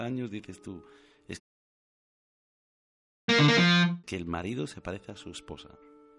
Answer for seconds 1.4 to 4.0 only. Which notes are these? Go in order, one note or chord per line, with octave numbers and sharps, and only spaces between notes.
A#3
D3
A#3
F3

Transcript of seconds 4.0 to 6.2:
que el marido se parece a su esposa.